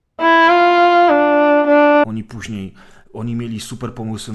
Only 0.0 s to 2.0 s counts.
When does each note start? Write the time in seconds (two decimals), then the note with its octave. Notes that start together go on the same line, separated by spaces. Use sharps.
0.21 E4
0.50 F4
1.09 D4
1.68 D4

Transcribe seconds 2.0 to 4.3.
oni później oni mieli super pomysły